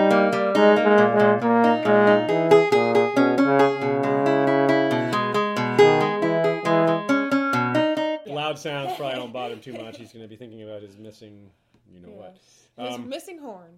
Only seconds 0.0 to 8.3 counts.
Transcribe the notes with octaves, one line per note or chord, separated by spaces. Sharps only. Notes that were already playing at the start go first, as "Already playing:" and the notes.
Already playing: G3 D#4
A#3
G3
G#3 D#4
A#3
G#3
A#2
G#3
A#2
A#2 A#3
D#4
A#2 G#3
D#4
E3 G#4
G#4
A#2 G#4
G#4
B2 C#4
C#4
C#3
G#4
C#3
B2
G#3
E4
E4
E4
B2
G#3
G#3
B2
D#3 G#4
G#3
E3 E4
G#4
E3 G#3
G#3
C#4
C#4
B2
D#4
D#4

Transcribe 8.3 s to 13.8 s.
yeah. Loud sounds probably don't bother him too much. He's going to be thinking about his missing, you know what, His Um, missing horn.